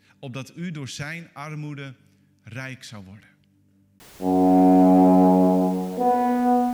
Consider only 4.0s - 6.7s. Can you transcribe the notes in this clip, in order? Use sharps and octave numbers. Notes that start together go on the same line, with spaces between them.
F#2
B3